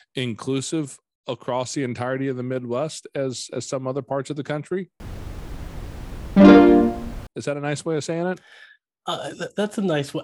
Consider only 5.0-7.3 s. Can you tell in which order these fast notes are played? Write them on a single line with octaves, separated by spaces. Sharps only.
G3 D4 F4 A#3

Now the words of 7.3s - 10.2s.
Is that a nice way of saying it? Uh, that's a nice way.